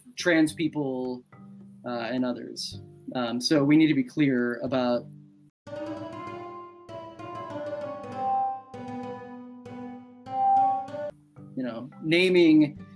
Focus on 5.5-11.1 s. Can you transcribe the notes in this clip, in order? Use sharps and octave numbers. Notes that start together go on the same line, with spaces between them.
D4
D#4
E4
E4
F4
F4
E4
F4
E4
D4
D4
C#4
B3
C4
B3
B3
B3
B3
C4
C#4
D4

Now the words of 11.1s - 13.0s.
you know, naming.